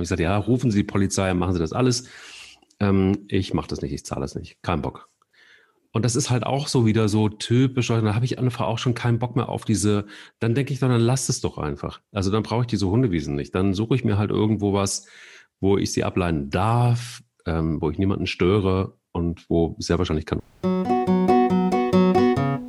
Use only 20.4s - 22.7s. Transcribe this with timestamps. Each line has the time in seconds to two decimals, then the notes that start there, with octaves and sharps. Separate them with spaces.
20.63 F#3
20.85 B3 F#4
21.07 F#3
21.28 B3 F#4
21.50 F#3
21.72 B3 F#4
21.93 F#3
22.15 B3 F#4
22.36 C#3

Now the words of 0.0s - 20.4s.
Dann habe ich gesagt, ja, rufen Sie die Polizei, machen Sie das alles ähm, ich mache das nicht, ich zahle das nicht, kein Bock. Und das ist halt auch so wieder so typisch, da habe ich einfach auch schon keinen Bock mehr auf diese, dann denke ich doch, dann lass es doch einfach. Also dann brauche ich diese Hundewiesen nicht. Dann suche ich mir halt irgendwo was, wo ich sie ableinen darf, ähm, wo ich niemanden störe und wo sehr wahrscheinlich kein